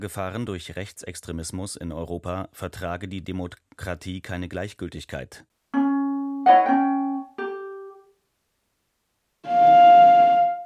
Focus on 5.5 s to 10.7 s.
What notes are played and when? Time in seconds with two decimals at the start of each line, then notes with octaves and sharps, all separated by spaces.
5.74 C#4
6.46 E4 C#5 D#5 F#5
6.66 C#4 G5
7.38 G4
9.48 F5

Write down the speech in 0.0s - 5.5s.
Gefahren durch Rechtsextremismus in Europa vertrage die Demokratie keine Gleichgültigkeit,